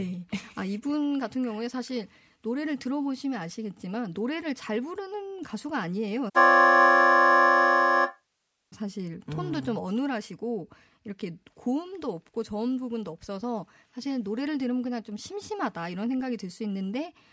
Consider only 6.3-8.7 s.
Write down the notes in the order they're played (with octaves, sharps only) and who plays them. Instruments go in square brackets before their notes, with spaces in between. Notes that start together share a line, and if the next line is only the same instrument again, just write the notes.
[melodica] C4 F4 C#5 D5